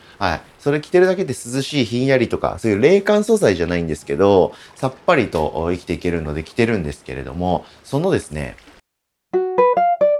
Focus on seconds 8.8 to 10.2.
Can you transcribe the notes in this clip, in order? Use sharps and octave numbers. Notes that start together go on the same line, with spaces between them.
F#4
B4
F5
D5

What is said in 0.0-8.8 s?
はい。それ着てるだけで涼しい、ひんやりとか、そういう冷感素材じゃないんですけど、さっぱりと生きていけるので着てるんですけれども、そのですね、